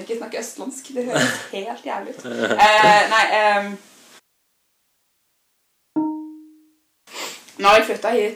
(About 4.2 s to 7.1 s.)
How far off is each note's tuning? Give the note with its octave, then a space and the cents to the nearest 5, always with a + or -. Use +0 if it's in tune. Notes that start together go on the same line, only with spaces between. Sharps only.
D#4 -5